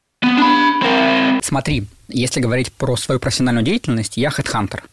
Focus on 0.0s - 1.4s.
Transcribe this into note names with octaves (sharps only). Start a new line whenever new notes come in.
B3
D4 B5
C4 A#4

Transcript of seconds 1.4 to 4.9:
Смотри, если говорить про свою профессиональную деятельность, я хедхантер.